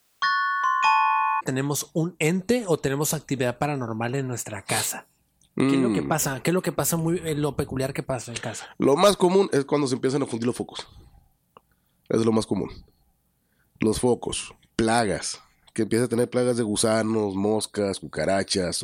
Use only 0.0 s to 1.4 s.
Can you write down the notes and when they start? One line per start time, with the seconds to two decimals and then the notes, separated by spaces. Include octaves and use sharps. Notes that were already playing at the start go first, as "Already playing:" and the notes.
0.22 C#6 F#6 A6 A#6
0.64 C6
0.83 A5 C#6 A#6 D#7